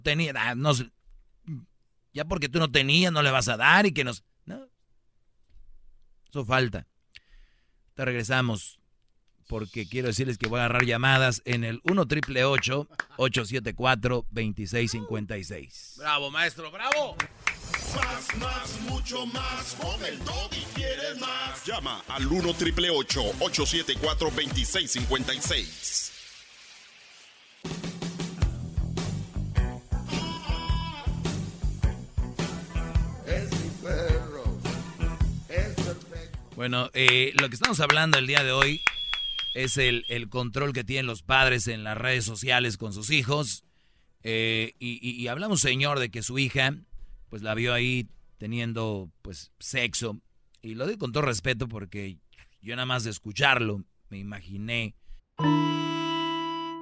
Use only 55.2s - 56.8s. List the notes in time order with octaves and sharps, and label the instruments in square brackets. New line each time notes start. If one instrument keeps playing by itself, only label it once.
[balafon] D#3 D4 [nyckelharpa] E4 B5